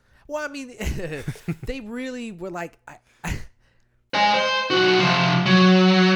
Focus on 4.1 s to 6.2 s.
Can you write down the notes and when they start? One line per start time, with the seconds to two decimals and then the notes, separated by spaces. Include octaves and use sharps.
4.14 D#5 G#5
4.34 C5
4.71 B1 F#4
5.00 C3 F3
5.46 F#3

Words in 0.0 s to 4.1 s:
Well, I mean, they really were like, I, I,